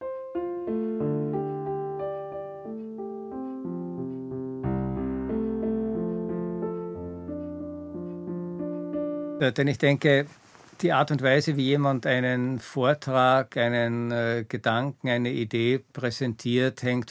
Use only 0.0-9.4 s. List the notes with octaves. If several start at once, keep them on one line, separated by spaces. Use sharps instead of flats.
C5
F4
A3
D3
G4
G4
D5
D5
A3
G4
C4
F3
C3
C3
C2
C3
A3
A3
F3
F3
A4
F2
D4
D4
F3
F3
D4
D4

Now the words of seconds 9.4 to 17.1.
Äh, denn ich denke, die Art und Weise, wie jemand einen Vortrag, einen äh, Gedanken, eine Idee präsentiert, hängt